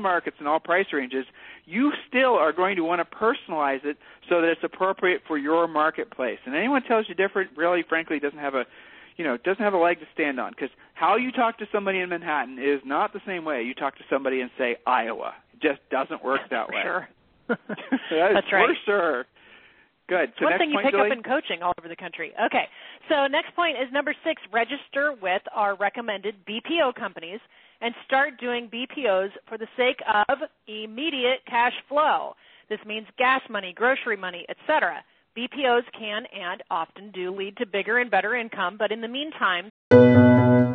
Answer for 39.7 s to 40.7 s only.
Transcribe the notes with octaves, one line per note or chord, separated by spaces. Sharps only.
B2 B4
B2
B2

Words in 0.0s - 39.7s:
markets and all price ranges, you still are going to want to personalize it so that it's appropriate for your marketplace. And anyone tells you different, really, frankly, doesn't have a you know, doesn't have a leg to stand on because how you talk to somebody in Manhattan is not the same way you talk to somebody in say Iowa. It just doesn't work that way. Sure. That's right. For sure. Good. So One thing you point, pick Julie? up in coaching all over the country. Okay. So next point is number six, register with our recommended BPO companies and start doing BPOs for the sake of immediate cash flow. This means gas money, grocery money, etc. BPOs can and often do lead to bigger and better income, but in the meantime,